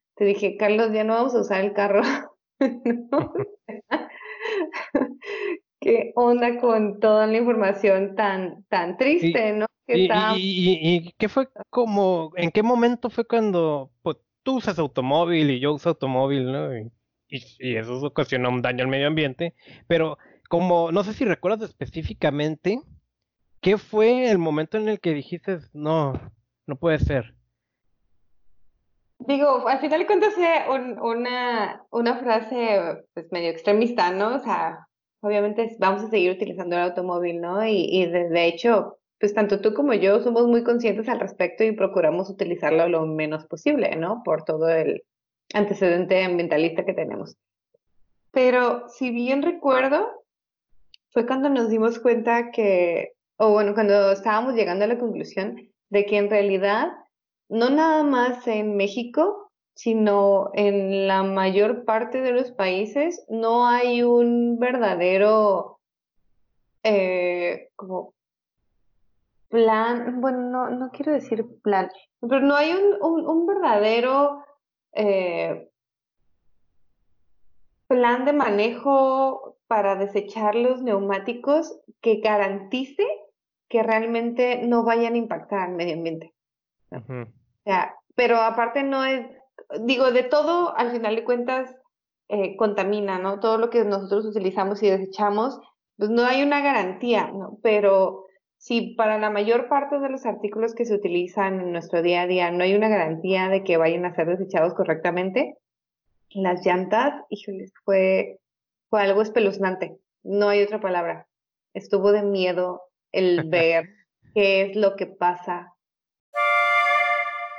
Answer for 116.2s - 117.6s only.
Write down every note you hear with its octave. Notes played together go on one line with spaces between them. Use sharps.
D5 F5